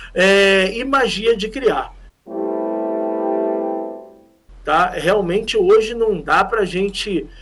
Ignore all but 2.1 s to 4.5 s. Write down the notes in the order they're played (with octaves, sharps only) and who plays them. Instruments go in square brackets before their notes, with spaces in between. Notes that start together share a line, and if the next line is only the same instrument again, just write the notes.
[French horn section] B2 G3 A3 C4 E4 G4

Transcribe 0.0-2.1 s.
É, e magia de criar.